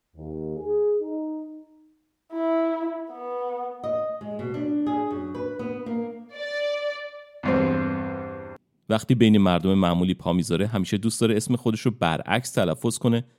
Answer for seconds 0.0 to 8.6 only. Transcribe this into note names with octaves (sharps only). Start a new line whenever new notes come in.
D#2
G#4
D#4
E4
B3
D#5
G#3
B2
D4
G#4
F#2
B4
B3
A#3
D5
E2 G2 C4